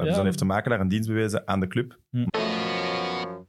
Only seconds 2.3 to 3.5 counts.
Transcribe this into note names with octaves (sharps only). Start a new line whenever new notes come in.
F#2 F3 A3 B3 C#5 D#5